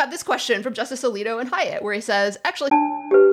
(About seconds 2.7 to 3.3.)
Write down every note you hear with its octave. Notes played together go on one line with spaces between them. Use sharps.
D4 A5
G4 B4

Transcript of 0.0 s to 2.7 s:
have this question from Justice Alito and Hyatt, where he says, actually,